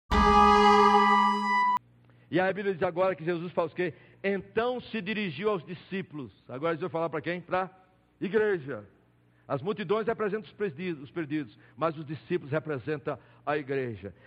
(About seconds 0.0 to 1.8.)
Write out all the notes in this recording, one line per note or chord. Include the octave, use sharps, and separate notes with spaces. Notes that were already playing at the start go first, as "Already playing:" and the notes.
G#3 G#4 G#5 A#5 B5 D6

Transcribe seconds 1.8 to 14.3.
E a Bíblia diz agora que Jesus fala o quê? Então se dirigiu aos discípulos. Agora Jesus vai falar para quem? Para a igreja. As multidões representam os perdidos, os perdidos, mas os discípulos representam a igreja.